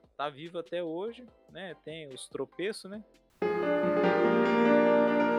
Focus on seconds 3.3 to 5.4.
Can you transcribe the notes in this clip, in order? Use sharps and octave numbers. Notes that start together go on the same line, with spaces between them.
F3 G#4
D4
F3
G#4
F3 G4 A#4
A#3
A#3
D4
D4
D4
A#4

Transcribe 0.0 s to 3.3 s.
tá vivo até hoje, né? Tem os tropeços, né?